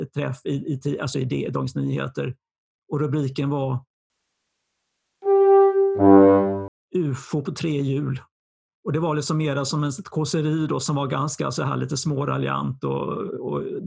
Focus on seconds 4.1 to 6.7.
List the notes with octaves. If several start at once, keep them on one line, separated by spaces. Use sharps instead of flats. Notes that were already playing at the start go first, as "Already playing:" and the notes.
G4
G2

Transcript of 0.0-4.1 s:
träff i, i, alltså i Dagens Nyheter. Och rubriken var